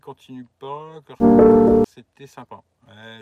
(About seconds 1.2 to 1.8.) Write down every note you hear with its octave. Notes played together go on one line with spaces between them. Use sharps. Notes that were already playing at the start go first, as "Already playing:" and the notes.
Already playing: G3 A#3 D4
A4
A4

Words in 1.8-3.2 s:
c'était sympa. Ouais,